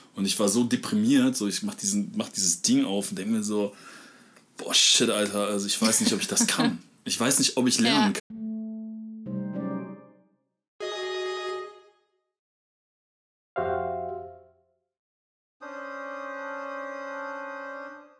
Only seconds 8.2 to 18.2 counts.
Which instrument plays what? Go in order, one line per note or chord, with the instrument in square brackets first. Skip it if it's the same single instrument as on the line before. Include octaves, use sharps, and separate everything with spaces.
[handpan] A3
C3 G3 D#4 C5
F#3 G#3 C#4 D#4 C5 D5
[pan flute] F#4 [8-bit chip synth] G#4 D#5 D#6
[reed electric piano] F2 F#4 G4 C5 E5 F5
[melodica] C#4 D4 C5 D#6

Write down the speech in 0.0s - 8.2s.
und ich war so deprimiert, so ich mach diesen mach dieses Ding auf und denke mir so, boah, shit, Alter, also ich weiß nicht, ob ich das kann. Ich weiß nicht, ob ich lernen Ja.